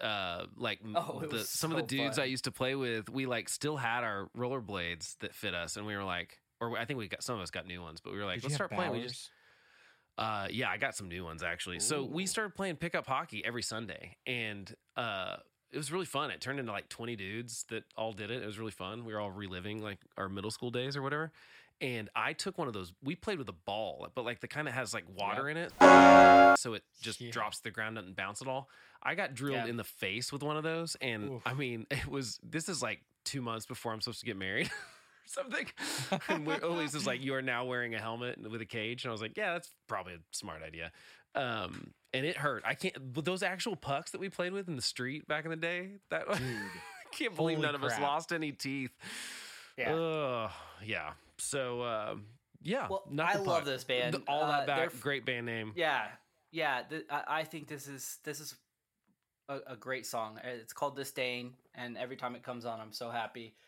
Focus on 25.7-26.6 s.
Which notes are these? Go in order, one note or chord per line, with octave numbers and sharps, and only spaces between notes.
F#2 C#5 D5 F5 G#5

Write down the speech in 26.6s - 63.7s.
so it just Yeah. drops to the ground and bounce at all. I got drilled Yeah. in the face with one of those, and Oof. I mean, it was. This is like two months before I'm supposed to get married. or Something, and we always is like, "You are now wearing a helmet with a cage," and I was like, "Yeah, that's probably a smart idea." Um, and it hurt. I can't. But those actual pucks that we played with in the street back in the day, that Dude, I can't believe Holy none of us lost any teeth. Yeah. Ugh, yeah. So, um, yeah. Well, Knuckle I love Puck. this band. The- all Uh, that back. Great band name. Yeah, yeah. Th- I, I think this is this is a, a great song. It's called Disdain, and every time it comes on, I'm so happy.